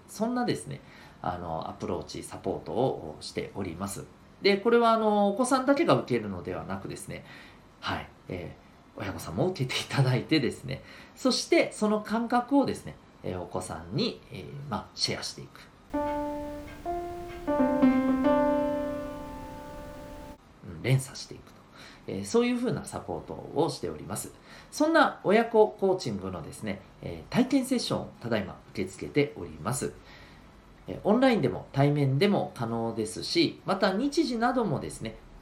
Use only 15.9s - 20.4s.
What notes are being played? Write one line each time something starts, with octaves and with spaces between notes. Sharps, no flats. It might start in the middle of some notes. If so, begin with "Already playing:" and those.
D4
F4
D4
C4
C4
C4
D4